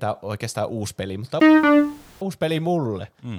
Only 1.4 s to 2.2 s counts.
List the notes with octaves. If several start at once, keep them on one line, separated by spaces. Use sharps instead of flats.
D#4
D4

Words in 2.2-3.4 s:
uusi peli mulle. Mm.